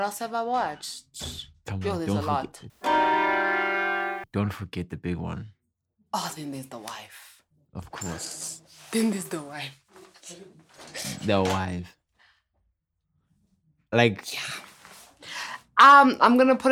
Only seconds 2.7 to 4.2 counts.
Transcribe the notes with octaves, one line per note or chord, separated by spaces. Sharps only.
G3 D#4 F4 F#4 D5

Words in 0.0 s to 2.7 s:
else have I watched? Yo, there's don't a forget, lot.